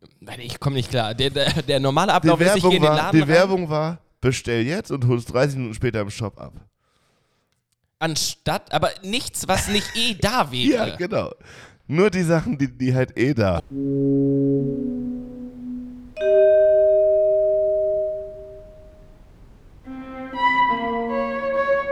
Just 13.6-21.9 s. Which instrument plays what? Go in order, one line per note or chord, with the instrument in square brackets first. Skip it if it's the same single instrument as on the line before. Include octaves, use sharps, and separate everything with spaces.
[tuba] C#3
B3
[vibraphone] G4 D#5
[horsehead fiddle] C4
B5
A#3
C#5
C#5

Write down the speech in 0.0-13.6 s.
nein, ich komme nicht klar, der, der, der normale Die Ablauf ist, ich gehe Werbung, in den war, Laden die rein, Werbung war, bestell jetzt und holst 30 Minuten später im Shop ab. anstatt, aber nichts, was nicht eh da wäre. Ja, genau. Nur die Sachen, die, die halt eh da haben.